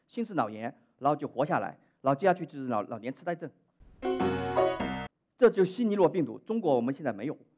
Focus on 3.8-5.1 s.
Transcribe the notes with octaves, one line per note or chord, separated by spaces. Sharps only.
C4 F#4
F#2 C3 A#3 F#4
E4 F#4 C#5 D#5 F#5 B5
C2